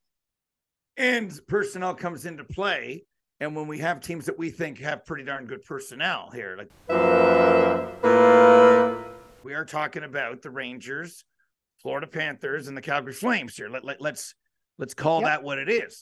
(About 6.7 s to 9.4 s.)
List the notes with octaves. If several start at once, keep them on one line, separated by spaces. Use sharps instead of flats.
F#2 F3 A#3 B4 E5
A2 A#3 F4 B4